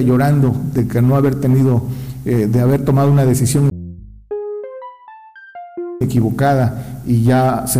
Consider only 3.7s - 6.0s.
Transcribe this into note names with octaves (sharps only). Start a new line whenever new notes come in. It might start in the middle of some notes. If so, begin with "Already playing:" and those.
F2
G#1
G#4
C5
B5
A5
G6
F5
F4